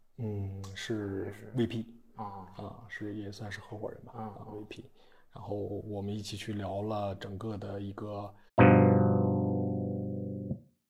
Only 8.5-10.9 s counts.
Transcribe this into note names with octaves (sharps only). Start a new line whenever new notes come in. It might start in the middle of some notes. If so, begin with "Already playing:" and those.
G2 B2 F3 D#4